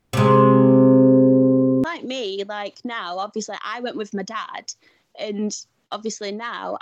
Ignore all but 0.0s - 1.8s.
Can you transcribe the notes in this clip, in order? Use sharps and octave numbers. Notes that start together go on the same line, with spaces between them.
C3 G#3